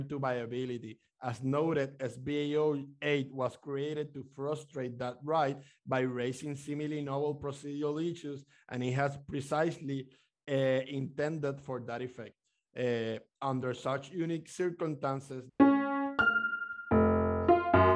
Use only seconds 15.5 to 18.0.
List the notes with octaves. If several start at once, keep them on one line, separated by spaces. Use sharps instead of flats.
C#4
F6
F1
F4
F#2